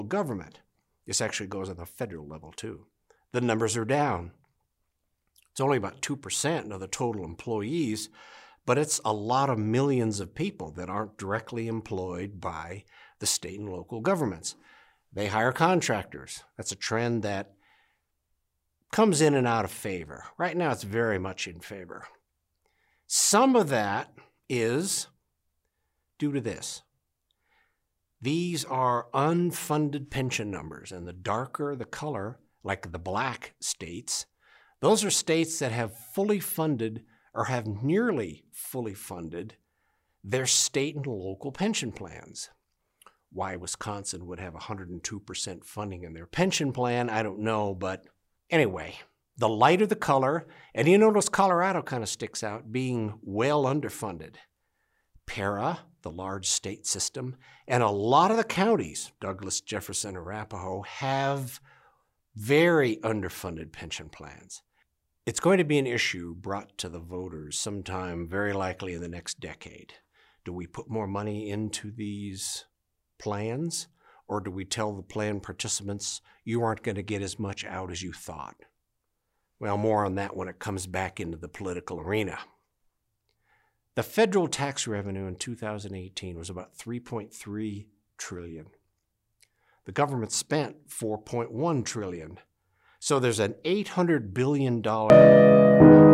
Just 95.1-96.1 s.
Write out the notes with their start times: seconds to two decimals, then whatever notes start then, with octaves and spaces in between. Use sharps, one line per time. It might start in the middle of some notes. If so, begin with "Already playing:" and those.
Already playing: C#3 E3 G#3 B3 D5 D#5
95.80 D#3 G#3 B3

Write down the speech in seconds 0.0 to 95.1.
government. This actually goes on the federal level too. The numbers are down. It's only about 2% of the total employees, but it's a lot of millions of people that aren't directly employed by the state and local governments. They hire contractors. That's a trend that comes in and out of favor. Right now, it's very much in favor. Some of that is due to this. These are unfunded pension numbers, and the darker the color, like the black states, those are states that have fully funded or have nearly fully funded their state and local pension plans. Why Wisconsin would have 102% funding in their pension plan, I don't know, but anyway, the lighter the color, and you notice Colorado kind of sticks out, being well underfunded. PERA, the large state system, and a lot of the counties, Douglas, Jefferson, Arapahoe, have very underfunded pension plans. It's going to be an issue brought to the voters sometime very likely in the next decade. Do we put more money into these plans, or do we tell the plan participants you aren't going to get as much out as you thought? Well, more on that when it comes back into the political arena. The federal tax revenue in 2018 was about 3.3 trillion. The government spent 4.1 trillion so there's an $800 billion